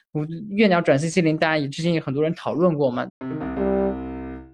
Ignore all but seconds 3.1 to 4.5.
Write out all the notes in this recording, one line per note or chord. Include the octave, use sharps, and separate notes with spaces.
C3
D#3
C2 C3
C2 C3 G3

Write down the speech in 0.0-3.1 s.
我月鸟转 CC 零，大家也之前有很多人讨论过嘛。